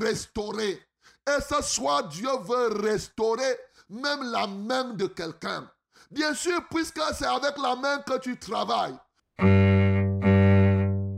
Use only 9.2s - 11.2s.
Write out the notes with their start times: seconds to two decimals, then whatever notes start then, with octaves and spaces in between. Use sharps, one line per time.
9.40 G2
10.23 G2